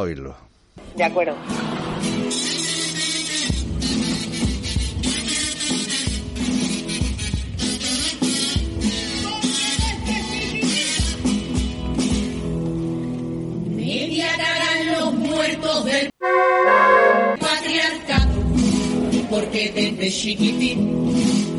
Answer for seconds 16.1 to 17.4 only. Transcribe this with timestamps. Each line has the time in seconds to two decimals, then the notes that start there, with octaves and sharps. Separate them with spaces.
16.22 F#4 C5
16.65 G#3 A#3 C5 C#5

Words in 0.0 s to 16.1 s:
a oírlo. De acuerdo. Del